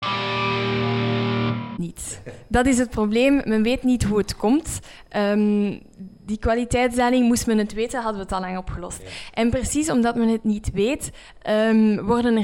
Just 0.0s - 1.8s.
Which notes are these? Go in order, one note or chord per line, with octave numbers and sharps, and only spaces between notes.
A#2 G3